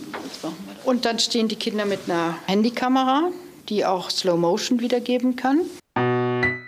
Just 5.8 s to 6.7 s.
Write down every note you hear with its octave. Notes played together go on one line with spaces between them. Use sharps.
B2
B6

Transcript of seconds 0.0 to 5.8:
Und dann stehen die Kinder mit einer Handykamera, die auch Slow Motion wiedergeben kann.